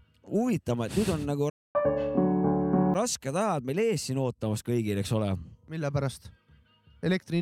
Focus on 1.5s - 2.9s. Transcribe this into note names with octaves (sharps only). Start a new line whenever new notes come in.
D5
D2 C#5
D3 F#3
D2
D3 F#3